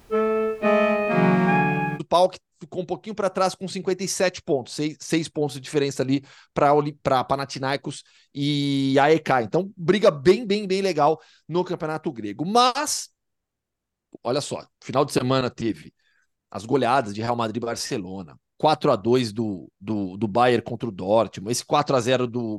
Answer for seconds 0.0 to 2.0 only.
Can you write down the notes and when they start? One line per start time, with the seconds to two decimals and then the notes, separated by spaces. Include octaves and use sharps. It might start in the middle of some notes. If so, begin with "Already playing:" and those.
0.11 A3 A4
0.63 G#3 A3 D#5
1.09 C#3 E3 F#3 A#3
1.47 D3 G#5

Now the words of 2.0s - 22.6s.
O pau que ficou um pouquinho para trás com 57 pontos, 6, pontos de diferença ali para Panathinaikos e a EK. Então, briga bem, bem, bem legal no Campeonato Grego. Mas, olha só, final de semana teve as goleadas de Real Madrid e Barcelona. 4 a 2 do, do, do Bayern contra o Dortmund, esse 4 a 0 do